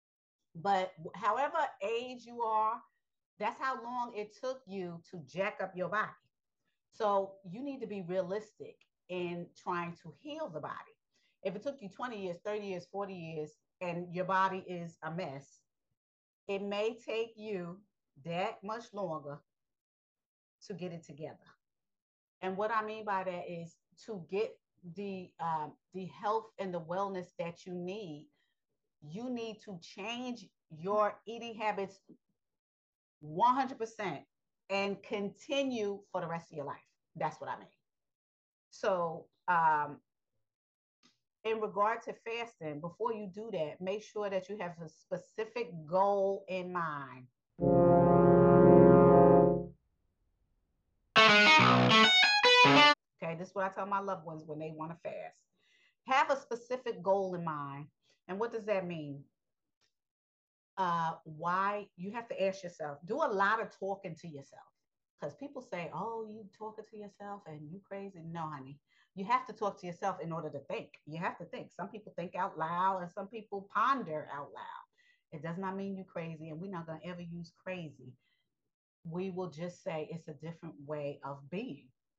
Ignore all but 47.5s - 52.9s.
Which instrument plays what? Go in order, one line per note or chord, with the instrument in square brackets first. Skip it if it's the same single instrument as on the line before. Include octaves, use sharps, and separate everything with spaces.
[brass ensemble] C2 C#3 F3
[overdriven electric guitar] A3
G#3
D#4
B1
A3
F#5
G#5
B4
C#3
D4